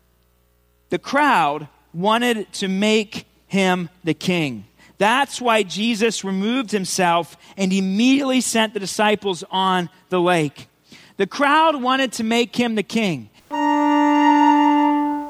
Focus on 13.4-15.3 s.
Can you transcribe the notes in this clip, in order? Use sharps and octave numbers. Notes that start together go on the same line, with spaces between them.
D4 A#5